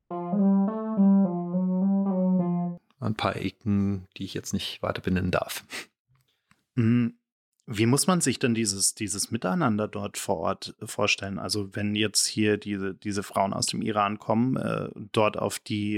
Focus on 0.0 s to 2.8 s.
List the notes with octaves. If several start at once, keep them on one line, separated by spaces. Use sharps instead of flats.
F3
G#3
G3
A3
G3
F3
F#3
G3
G3
F#3
F3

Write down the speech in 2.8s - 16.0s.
ein paar Ecken, die ich jetzt nicht weiter benennen darf. Mhm. Wie muss man sich denn dieses, dieses Miteinander dort vor Ort vorstellen? Also wenn jetzt hier diese, diese Frauen aus dem Iran kommen, äh, dort auf die